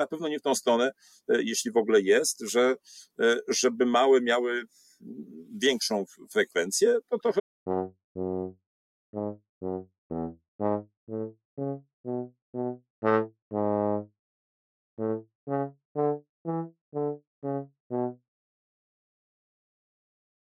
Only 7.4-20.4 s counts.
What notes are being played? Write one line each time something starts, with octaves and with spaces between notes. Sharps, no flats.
F#2
F#2
G#2
F#2
E2
G#2
A2
C#3
B2
B2
A2
G#2
A2
C#3
D3
E3
D3
C#3
B2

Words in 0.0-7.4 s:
Na pewno nie w tą stronę, jeśli w ogóle jest, że żeby małe miały większą frekwencję, to trochę